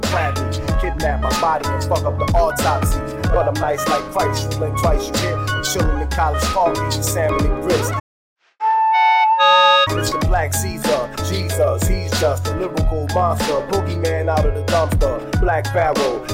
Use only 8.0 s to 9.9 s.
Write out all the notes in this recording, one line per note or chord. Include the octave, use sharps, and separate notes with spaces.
A5
F#5
C#5 D#6